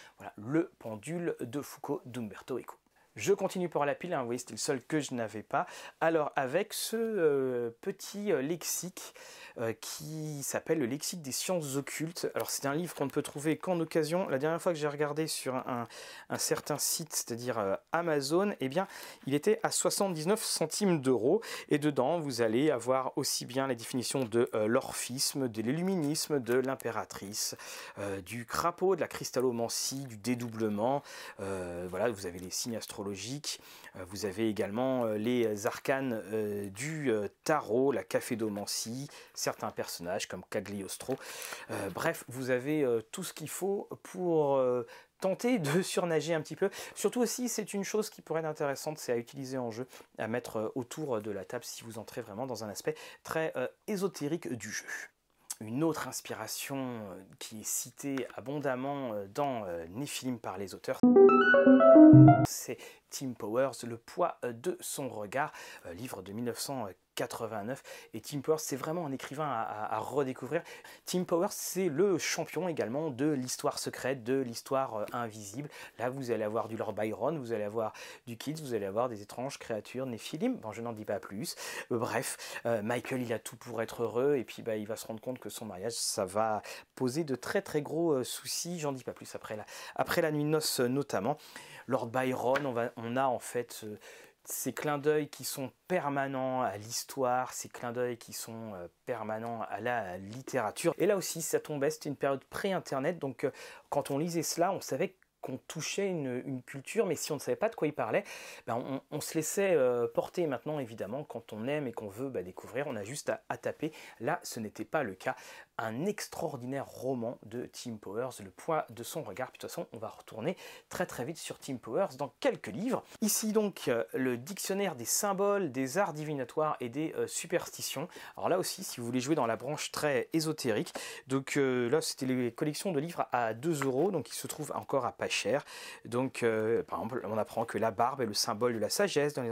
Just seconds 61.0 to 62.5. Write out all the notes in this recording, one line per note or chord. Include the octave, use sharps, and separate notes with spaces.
B3
G4
E6
F#6
C#5
C4
E5
D#4
C3
F5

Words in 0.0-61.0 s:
Voilà, le pendule de Foucault d'Umberto Eco. Je continue pour la pile, hein, oui, c'était le seul que je n'avais pas. Alors avec ce euh, petit euh, lexique euh, qui s'appelle le lexique des sciences occultes. Alors c'est un livre qu'on ne peut trouver qu'en occasion. La dernière fois que j'ai regardé sur un, certain site, c'est-à-dire Amazon, eh bien il était à 79 centimes d'euros. Et dedans vous allez avoir aussi bien la définition de l'orphisme, de l'illuminisme, de l'impératrice, du crapaud, de la cristallomancie, du dédoublement. voilà, vous avez les signes astrologiques euh, vous avez également euh, les arcanes euh, du tarot, la cafédomancie, certains personnages comme Cagliostro. bref, vous avez tout ce qu'il faut pour tenter de surnager un petit peu. Surtout aussi, c'est une chose qui pourrait être intéressante, c'est à utiliser en jeu, à mettre autour de la table si vous entrez vraiment dans un aspect très ésotérique du jeu. Une autre inspiration euh, qui est citée abondamment euh, dans euh, Néphilim par les auteurs,